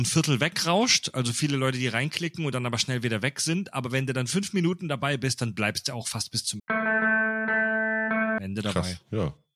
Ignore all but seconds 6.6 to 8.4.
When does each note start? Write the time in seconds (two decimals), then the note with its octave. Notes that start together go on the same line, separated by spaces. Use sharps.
6.70 A3
6.86 A3
7.02 A3
7.48 A3
8.11 A3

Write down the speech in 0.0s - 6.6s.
Viertel wegrauscht, also viele Leute, die reinklicken und dann aber schnell wieder weg sind. Aber wenn du dann fünf Minuten dabei bist, dann bleibst du auch fast bis zum